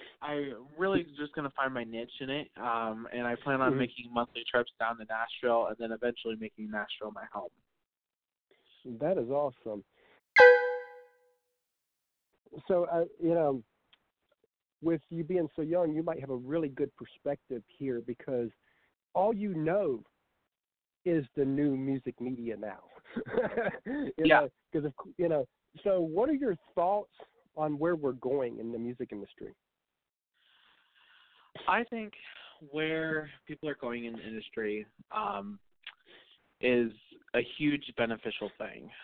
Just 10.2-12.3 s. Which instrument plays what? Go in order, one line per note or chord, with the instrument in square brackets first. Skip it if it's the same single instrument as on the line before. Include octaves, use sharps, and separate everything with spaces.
[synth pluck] B4 G#5 G6 B6